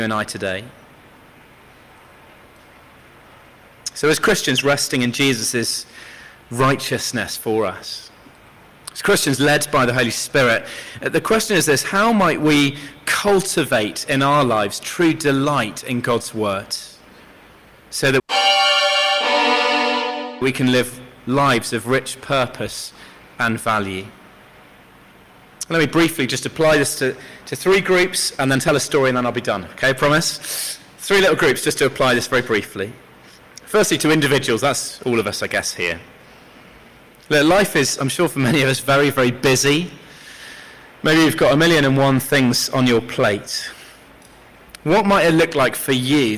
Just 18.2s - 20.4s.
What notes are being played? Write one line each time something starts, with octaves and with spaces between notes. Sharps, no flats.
D5 G5 C#6 F6
B3 D4 A#4